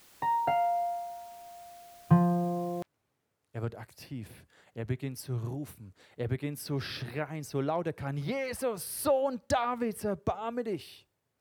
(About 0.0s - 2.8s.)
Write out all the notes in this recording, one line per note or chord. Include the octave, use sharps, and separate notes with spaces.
A#5
F5
F3